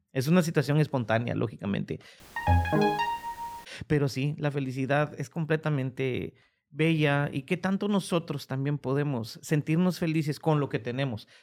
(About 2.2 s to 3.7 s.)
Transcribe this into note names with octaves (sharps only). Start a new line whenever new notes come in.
A#5
F2 G#5
G#5
D#3 G#3
G#5
A#5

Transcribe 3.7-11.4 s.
Pero sí, la felicidad es completamente bella y que tanto nosotros también podemos sentirnos felices con lo que tenemos.